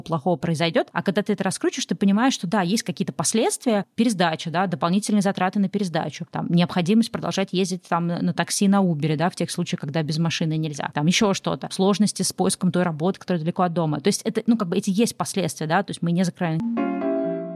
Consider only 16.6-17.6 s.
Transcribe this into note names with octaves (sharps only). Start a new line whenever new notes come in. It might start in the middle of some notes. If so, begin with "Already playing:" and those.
Already playing: A#3
G3 C#4 F4
C#4 E4 G4
F3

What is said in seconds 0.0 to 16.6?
плохого произойдет. А когда ты это раскручиваешь, ты понимаешь, что да, есть какие-то последствия, пересдача, да, дополнительные затраты на пересдачу, там, необходимость продолжать ездить там на такси, на Uber, да, в тех случаях, когда без машины нельзя, там еще что-то, сложности с поиском той работы, которая далеко от дома. То есть это, ну, как бы эти есть последствия, да, то есть мы не закрываем